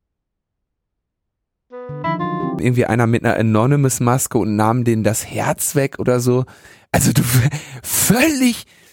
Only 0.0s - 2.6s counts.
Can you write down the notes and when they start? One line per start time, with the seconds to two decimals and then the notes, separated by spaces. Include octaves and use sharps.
1.72 B3
1.89 D3
2.04 D#3 F3 D#4 E4
2.20 F3 F#3 F4
2.40 C4 E4 G4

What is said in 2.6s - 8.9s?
irgendwie einer mit einer Anonymous-Maske und nahm denen das Herz weg oder so. Also du völlig,